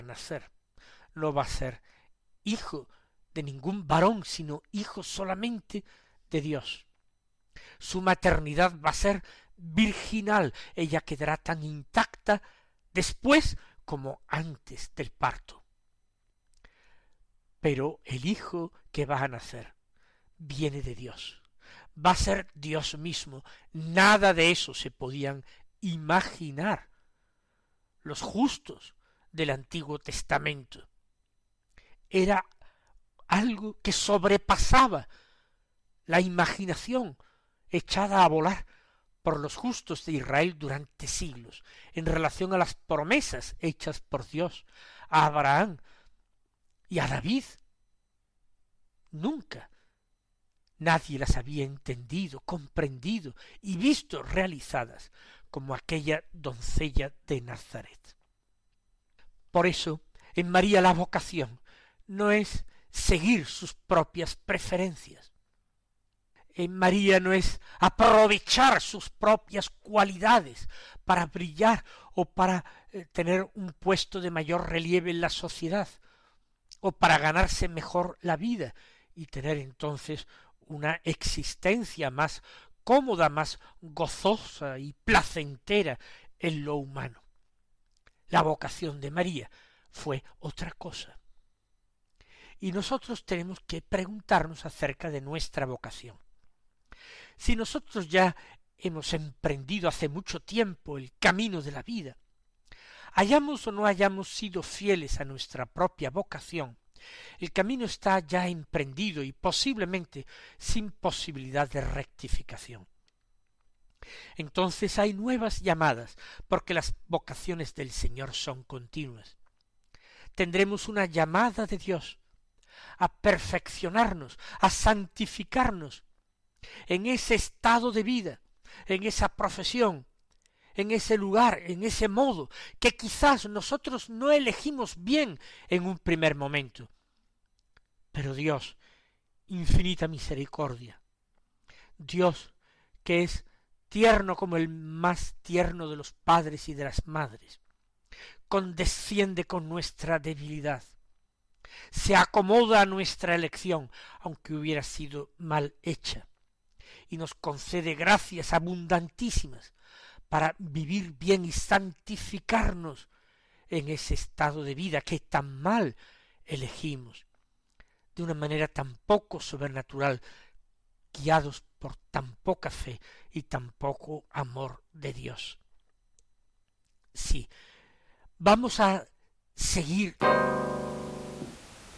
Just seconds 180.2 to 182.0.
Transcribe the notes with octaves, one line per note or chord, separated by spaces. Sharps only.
D2 G3 B3 C5 D#5